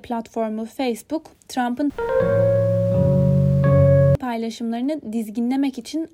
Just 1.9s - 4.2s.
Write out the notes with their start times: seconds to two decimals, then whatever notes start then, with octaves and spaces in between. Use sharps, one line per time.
1.98 A#4
2.09 C5
2.20 A2 F3 C#5
2.92 F2 C#3 F#3
3.63 F#2 C#3 F3 C#5